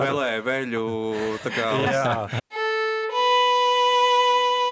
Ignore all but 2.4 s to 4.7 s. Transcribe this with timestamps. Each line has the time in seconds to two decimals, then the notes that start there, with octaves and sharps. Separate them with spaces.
2.53 A4
3.12 B4